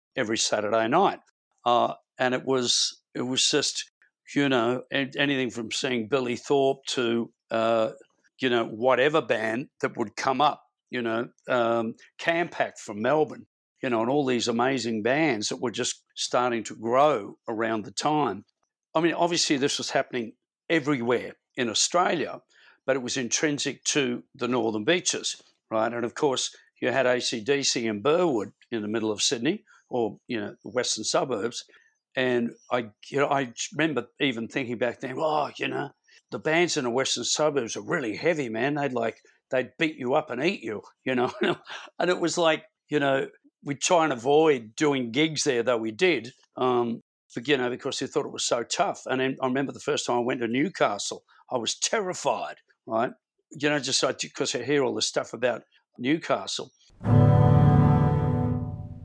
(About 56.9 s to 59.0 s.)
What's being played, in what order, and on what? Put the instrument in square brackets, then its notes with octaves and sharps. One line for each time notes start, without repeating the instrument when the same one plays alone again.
[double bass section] F#1 E2 A2 D3 B3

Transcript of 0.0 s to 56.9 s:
every Saturday night, uh, and it was it was just you know anything from seeing Billy Thorpe to uh, you know whatever band that would come up, you know um, Campact from Melbourne, you know, and all these amazing bands that were just starting to grow around the time. I mean, obviously this was happening everywhere in Australia, but it was intrinsic to the northern beaches, right? And of course, you had ACDC in Burwood in the middle of Sydney, or you know the western suburbs, and I, you know, I remember even thinking back then, oh, you know, the bands in the western suburbs are really heavy, man. They'd like they'd beat you up and eat you, you know. and it was like, you know, we try and avoid doing gigs there, though we did. Um, but, you know, because we thought it was so tough. And then I remember the first time I went to Newcastle, I was terrified, right? You know, just because I hear all this stuff about Newcastle